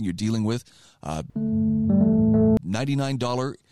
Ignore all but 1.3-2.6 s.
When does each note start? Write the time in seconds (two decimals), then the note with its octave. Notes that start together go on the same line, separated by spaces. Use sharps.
1.36 D3 A3
1.52 G2
1.68 D3
1.84 G2
1.90 G3
2.01 E3 A3
2.18 A2
2.34 E3 A3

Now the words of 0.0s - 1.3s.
you're dealing with. Uh,